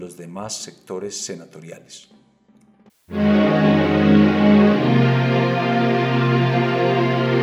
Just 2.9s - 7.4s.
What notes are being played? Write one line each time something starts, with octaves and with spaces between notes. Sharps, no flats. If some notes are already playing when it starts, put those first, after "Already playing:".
F2 D#3 G#3 C#4 F#4
C3 F3 A#3 F4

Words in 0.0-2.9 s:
los demás sectores senatoriales.